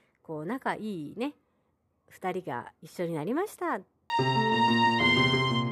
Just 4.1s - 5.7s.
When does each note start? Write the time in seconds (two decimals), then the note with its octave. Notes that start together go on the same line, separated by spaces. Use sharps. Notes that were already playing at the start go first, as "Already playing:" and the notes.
Already playing: A#5
4.19 C3
4.35 A3
4.51 A#2 A#5
4.68 A#2
4.84 A#2
5.00 E2 C6
5.17 C3
5.33 C3
5.49 A#2